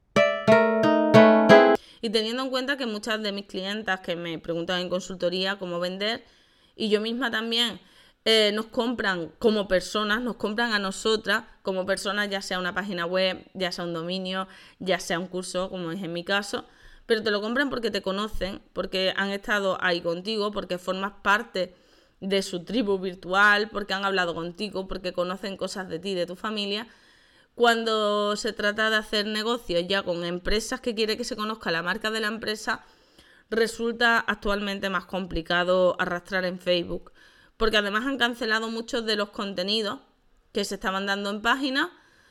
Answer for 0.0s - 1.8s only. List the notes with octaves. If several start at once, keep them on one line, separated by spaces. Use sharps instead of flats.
D5 E5
A3 A#4
D#4
A3 C#4 B4
C4 E4 G#4 B4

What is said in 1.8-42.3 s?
Y teniendo en cuenta que muchas de mis clientas que me preguntan en consultoría cómo vender, y yo misma también eh, nos compran como personas, nos compran a nosotras como personas, ya sea una página web, ya sea un dominio, ya sea un curso, como es en mi caso, pero te lo compran porque te conocen, porque han estado ahí contigo, porque formas parte de su tribu virtual, porque han hablado contigo, porque conocen cosas de ti, de tu familia. Cuando se trata de hacer negocios ya con empresas que quiere que se conozca la marca de la empresa, resulta actualmente más complicado arrastrar en Facebook, porque además han cancelado muchos de los contenidos que se estaban dando en páginas.